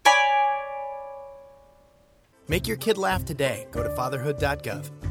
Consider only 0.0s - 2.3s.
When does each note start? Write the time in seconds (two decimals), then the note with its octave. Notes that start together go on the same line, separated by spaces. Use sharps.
0.05 C#5 D5 G#5 B5